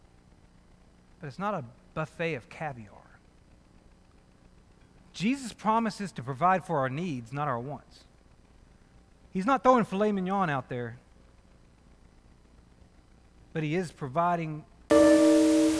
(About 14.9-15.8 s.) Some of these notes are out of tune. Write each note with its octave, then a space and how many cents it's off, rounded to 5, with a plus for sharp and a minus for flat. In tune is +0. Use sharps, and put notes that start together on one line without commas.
D#4 +25 A4 +45 D5 +0